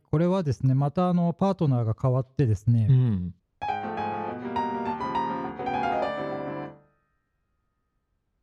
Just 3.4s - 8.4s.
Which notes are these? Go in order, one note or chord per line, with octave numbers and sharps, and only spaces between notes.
G#5
G#2 G5
F3 A3
G#2 G#5
F3 A3
B2
G3 A#3
B2 A#5
G3 A#3
D#2 A5
C#3 F3 B5
D#2 A#5
C#3 F3
D2
C#3 F#3 B3
G5
D2 G#5
F5
C#3 F#3 B3 D#5
D2 D5
D3 G3 C4 E4
D2
D3 G3 C4 E4